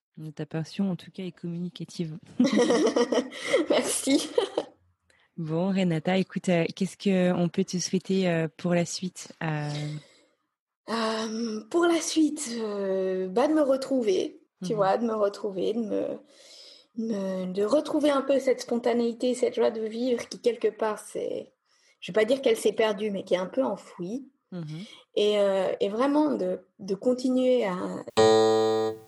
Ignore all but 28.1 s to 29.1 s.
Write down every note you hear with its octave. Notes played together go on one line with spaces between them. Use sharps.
A2